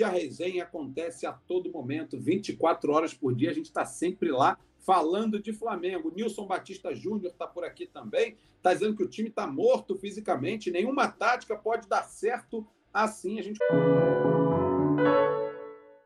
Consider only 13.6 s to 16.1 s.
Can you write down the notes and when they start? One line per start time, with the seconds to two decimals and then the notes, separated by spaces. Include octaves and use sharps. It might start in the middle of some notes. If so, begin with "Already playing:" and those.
Already playing: B4 D5
13.69 C#3 E3
13.96 D2
14.24 C#3 E3
14.51 F#2
14.78 D3
14.98 B4
15.05 A4 C#5